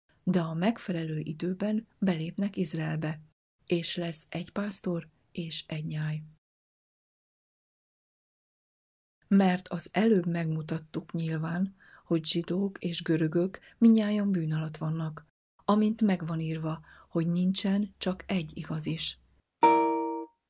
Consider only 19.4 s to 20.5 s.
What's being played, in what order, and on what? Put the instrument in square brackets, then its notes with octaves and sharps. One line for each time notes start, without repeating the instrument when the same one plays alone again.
[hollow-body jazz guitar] E4 A#4 D5 [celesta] A#5